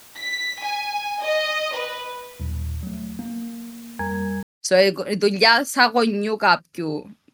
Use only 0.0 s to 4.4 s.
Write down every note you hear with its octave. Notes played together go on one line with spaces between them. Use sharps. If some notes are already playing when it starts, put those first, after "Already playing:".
B6
G#5
D#5
B4
D#2 A#2 F#3
F#3 A3
A#3
F2 G3 A#4 G#5 A#5 G#6